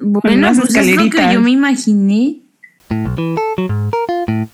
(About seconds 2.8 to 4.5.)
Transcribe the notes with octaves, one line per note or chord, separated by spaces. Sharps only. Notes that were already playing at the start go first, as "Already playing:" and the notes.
A2
B1
E3
A4
F#3
G#2
A#4
F4
A2